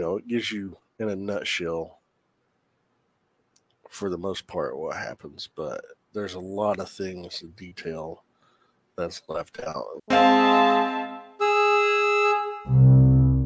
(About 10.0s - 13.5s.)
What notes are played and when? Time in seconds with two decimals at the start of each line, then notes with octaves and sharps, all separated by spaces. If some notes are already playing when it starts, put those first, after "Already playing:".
10.10 G#3 C4 E5 F5 A5
11.41 G#4 E6
12.66 C2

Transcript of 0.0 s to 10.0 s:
know, it gives you in a nutshell for the most part what happens. But there's a lot of things in detail that's left out,